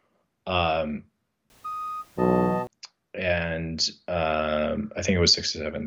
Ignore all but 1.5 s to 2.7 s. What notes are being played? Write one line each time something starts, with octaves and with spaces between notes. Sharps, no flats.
D#6
B1 B2 E3 F#3 D#5 A5